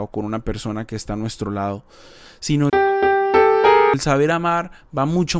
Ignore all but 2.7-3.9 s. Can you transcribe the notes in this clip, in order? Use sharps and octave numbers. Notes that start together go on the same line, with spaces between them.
G4
G4
G4 A4
G#4 A#4